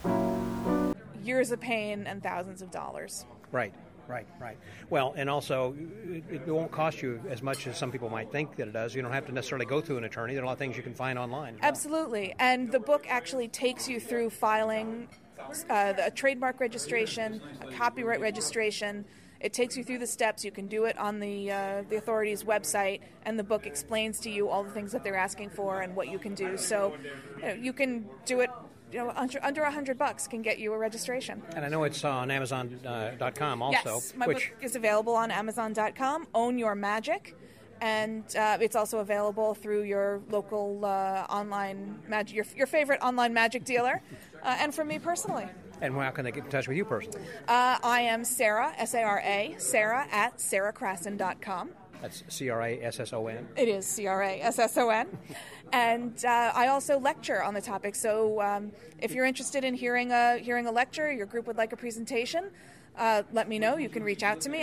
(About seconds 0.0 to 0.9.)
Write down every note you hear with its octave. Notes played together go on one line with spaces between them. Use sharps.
A#2 F#3 A#3 C#4 E4
F#3 B3 D4